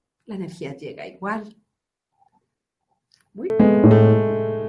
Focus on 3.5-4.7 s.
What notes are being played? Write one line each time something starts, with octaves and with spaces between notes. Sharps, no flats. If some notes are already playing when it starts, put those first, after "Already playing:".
Already playing: A3
G#3 B3
A2
A3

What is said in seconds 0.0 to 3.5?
la energía llega igual. Muy